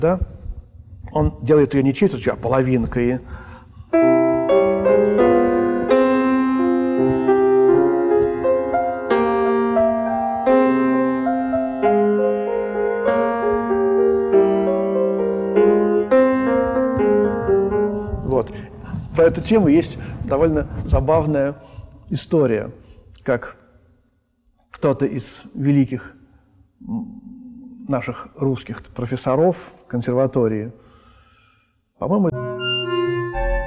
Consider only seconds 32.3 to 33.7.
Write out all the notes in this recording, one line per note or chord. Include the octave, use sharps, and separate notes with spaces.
B2 G#3
F6
F4
E1 C#5 G5 A5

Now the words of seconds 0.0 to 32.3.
да, он делает ее не четвертью, а половинкой. Эту тему есть довольно забавная история, как кто-то из великих наших русских профессоров в консерватории, по-моему,